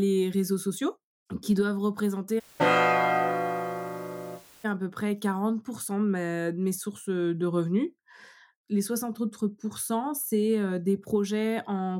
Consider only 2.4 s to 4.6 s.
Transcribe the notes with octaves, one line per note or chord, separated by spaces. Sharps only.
B2 F3 D4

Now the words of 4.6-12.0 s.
à peu près 40% de, mes sources de revenus. Les 60 autres pourcents, c'est euh, des projets en